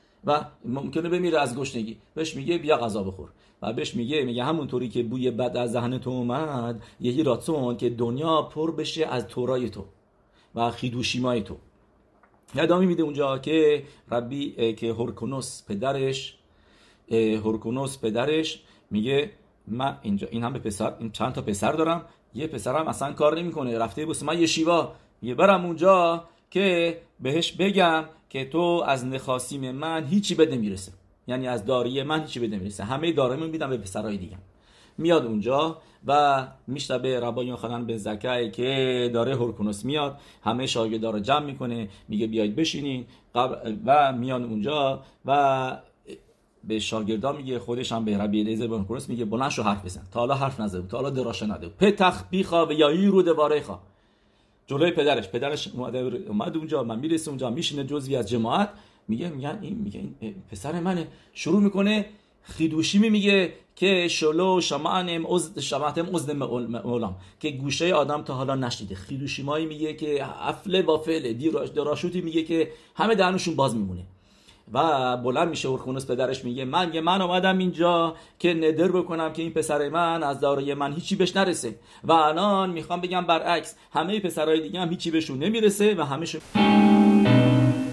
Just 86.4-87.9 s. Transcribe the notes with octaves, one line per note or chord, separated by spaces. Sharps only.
G#3 A3 C#4 D#4 G4
B2 C4 D4 D#4 B4 D#5